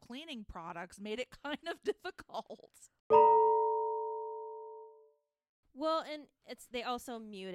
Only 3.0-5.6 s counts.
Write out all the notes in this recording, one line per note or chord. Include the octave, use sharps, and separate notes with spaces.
A4 D5 A#5 B5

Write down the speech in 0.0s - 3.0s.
cleaning products made it kind of difficult.